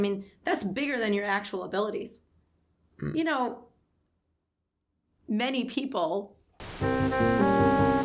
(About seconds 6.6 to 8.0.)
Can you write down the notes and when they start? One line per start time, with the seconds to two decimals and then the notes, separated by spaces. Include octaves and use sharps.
6.81 C2 C4
7.00 C2
7.11 C4
7.20 A#2
7.39 G3 C#4
7.59 C2
7.79 C2